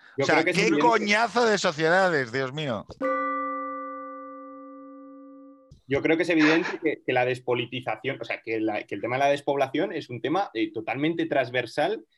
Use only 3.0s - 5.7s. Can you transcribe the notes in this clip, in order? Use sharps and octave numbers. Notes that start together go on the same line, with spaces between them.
C#4 C5 D6 B6